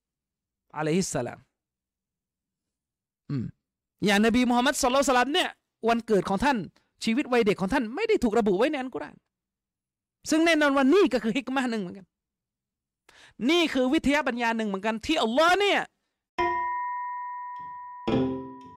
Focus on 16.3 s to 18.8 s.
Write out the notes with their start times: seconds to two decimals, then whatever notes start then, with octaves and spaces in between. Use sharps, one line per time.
16.39 F4 B5 A#6 C7
18.08 A2 C3